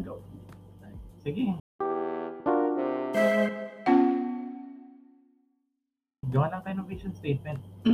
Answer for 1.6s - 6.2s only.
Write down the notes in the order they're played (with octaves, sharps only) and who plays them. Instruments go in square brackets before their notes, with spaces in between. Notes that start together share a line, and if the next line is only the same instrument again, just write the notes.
[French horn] E2 [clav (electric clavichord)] G4
[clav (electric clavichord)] D4 F4 F#4 [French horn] A#4
[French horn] C3
[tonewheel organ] G#3 C5 [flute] E5
[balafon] B3 C#4 F4 F#5